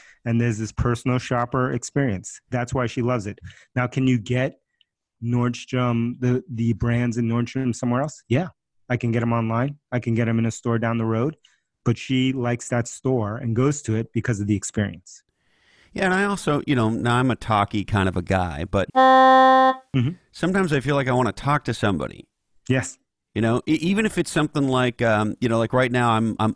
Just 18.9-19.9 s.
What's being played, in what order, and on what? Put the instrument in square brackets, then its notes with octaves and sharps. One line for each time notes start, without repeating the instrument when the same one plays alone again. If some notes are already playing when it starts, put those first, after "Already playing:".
[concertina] C4